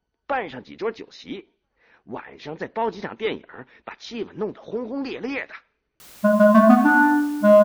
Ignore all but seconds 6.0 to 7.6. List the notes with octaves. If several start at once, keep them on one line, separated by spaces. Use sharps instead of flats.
G#3
G#3
A3
B3
D4
G#3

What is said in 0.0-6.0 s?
办上几桌酒席，晚上再包几场电影，把气氛弄得轰轰烈烈的。